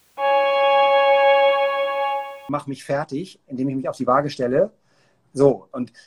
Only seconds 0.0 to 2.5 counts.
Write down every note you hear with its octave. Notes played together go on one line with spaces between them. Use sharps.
C#5 G#5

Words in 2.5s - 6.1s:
mache mich fertig, indem ich mich auf die Waage stelle. So, und